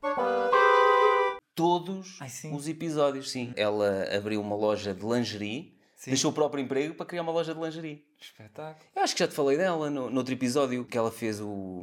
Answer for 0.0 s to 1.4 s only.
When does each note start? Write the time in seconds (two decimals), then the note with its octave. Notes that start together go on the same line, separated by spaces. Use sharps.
0.03 D4 C#5 C#6
0.17 G3 A#3 B3 B4
0.52 G4 G#4 C5 B5 D6